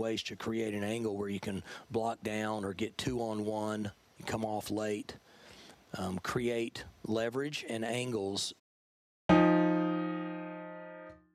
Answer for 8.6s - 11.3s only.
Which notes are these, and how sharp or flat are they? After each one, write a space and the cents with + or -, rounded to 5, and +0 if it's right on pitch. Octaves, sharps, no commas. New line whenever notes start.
F3 +5 D#4 +0 G#5 -40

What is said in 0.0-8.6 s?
ways to create an angle where you can block down or get two on one, come off late, um, create leverage and angles